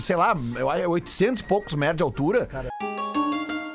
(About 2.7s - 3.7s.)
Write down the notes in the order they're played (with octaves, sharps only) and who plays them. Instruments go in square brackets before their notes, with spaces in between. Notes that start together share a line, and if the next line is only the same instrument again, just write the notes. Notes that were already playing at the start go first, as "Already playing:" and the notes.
Already playing: [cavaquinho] G#5
[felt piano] G#3 [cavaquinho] G4
[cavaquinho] C#5
[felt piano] D4 [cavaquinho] C#5
[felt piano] D#4 [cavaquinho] F5
[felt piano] D#4 [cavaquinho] F5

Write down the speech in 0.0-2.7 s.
sei lá, eu acho, 800 e poucos metros de altura,